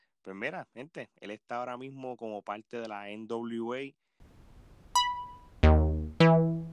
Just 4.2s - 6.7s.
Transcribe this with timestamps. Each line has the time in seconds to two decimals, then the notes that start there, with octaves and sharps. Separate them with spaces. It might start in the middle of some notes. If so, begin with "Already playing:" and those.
4.95 B5
5.63 D#2
6.20 E3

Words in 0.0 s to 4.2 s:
pues mira, gente, él está ahora mismo como parte de la NWA